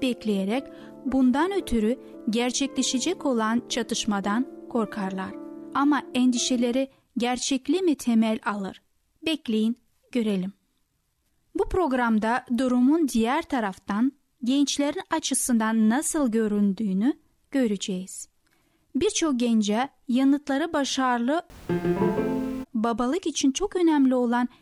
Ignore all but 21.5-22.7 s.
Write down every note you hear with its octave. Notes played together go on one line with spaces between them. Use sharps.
F3
F3
G3
F3 A3
A3 C4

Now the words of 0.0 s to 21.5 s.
bekleyerek bundan ötürü gerçekleşecek olan çatışmadan korkarlar. Ama endişeleri gerçekli mi temel alır? Bekleyin, görelim. Bu programda durumun diğer taraftan gençlerin açısından nasıl göründüğünü göreceğiz. Birçok gence yanıtları başarılı